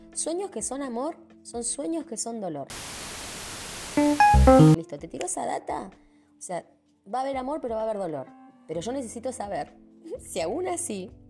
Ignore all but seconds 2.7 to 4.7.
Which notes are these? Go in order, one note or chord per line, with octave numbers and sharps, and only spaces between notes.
D4
G#5
C2
C4
D#3